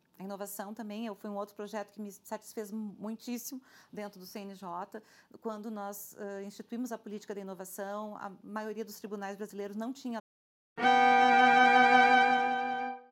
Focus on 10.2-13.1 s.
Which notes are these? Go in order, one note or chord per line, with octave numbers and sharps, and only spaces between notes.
B3 G5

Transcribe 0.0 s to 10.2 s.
A inovação também foi um outro projeto que me satisfez muitíssimo dentro do CNJ. Quando nós uh, instituímos a política da inovação, a maioria dos tribunais brasileiros não tinha